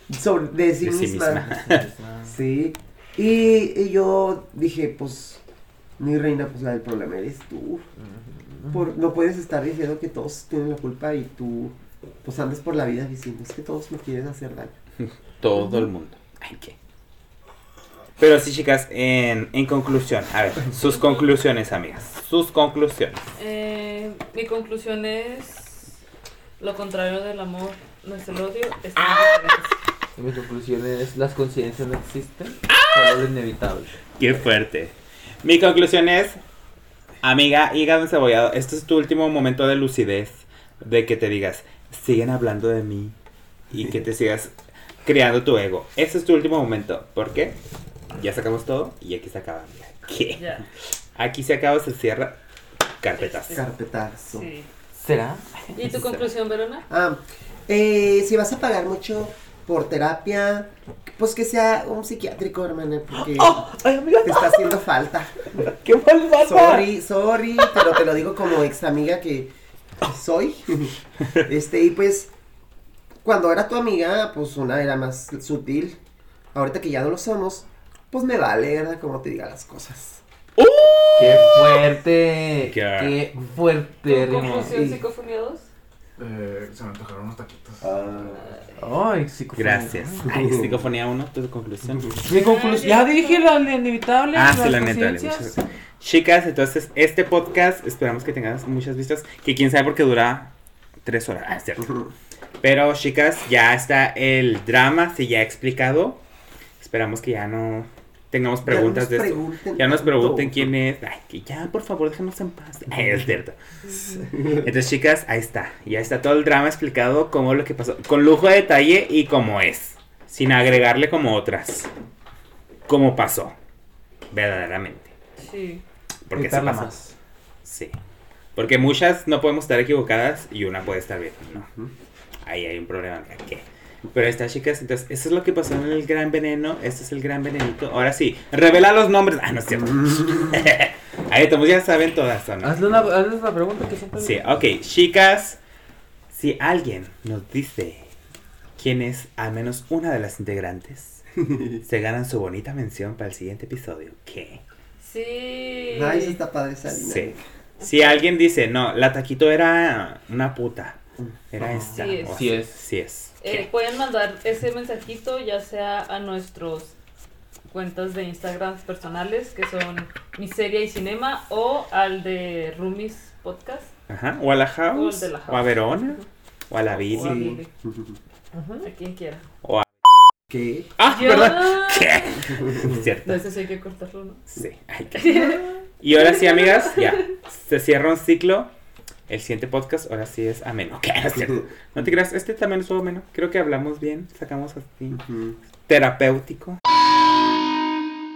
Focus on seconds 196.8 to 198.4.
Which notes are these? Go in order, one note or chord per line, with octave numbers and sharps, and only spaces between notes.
D#4 B5